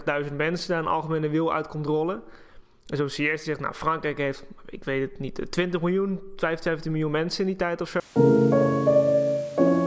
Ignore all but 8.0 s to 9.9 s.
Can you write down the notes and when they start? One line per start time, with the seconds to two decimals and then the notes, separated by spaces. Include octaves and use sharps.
8.16 C#3 E3 A3 A#4
8.52 C#5
8.87 D5
9.58 F3 C#4 E4 C#5